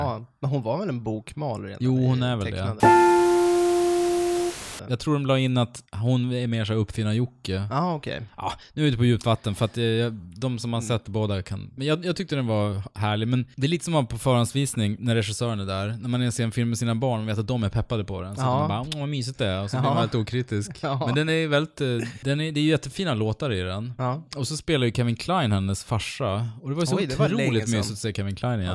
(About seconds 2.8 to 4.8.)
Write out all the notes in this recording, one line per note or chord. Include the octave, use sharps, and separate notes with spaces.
F4 A5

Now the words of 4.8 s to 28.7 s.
det. Jag tror de la in att hon är mer så uppfinnar-Jocke. Ja, okej. Ja, nu är vi ute på djupt vatten för att eh, jag- de som har sett båda kan... Men jag, jag tyckte den var härlig, men det är lite som att på förhandsvisning när regissören är där, när man ser en film med sina barn och vet att de är peppade på den. Så Ja. man bara, åh vad mysigt det är, och så blir man väldigt okritisk. Ja. Men den är väldigt, eh, den är, det är jättefina låtar i den. Ja. Och så spelar ju Kevin Klein hennes farsa. Och det var ju så Oj, det otroligt mysigt att se Kevin Klein igen.